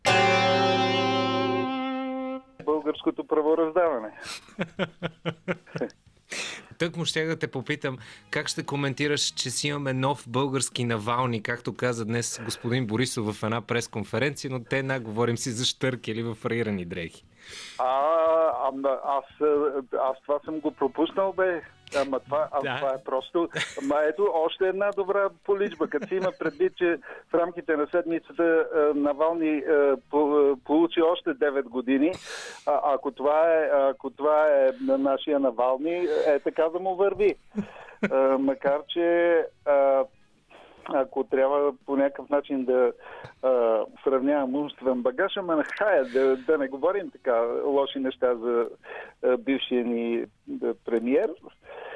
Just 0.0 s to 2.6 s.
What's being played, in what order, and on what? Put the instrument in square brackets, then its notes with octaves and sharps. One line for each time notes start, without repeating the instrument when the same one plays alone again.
[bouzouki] A2 F#3 G4 [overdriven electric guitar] C4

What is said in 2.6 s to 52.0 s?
българското правораздаване. Тък му ще да те попитам как ще коментираш, че си имаме нов български Навални, както каза днес господин Борисов в една пресконференция, но те една говорим си за штърки или в фраирани дрехи. А, а, аз, аз това съм го пропуснал, бе. Ама това, а, да. това е просто... Ама ето още една добра поличба. Като си има предвид, че в рамките на седмицата Навални получи още 9 години, а, ако, това е, ако това е на нашия Навални, е така да му върви. А, макар, че а, ако трябва по някакъв начин да а, сравнявам умствен багаж, ама хая, да, да не говорим така лоши неща за а, бившия ни да, премьер.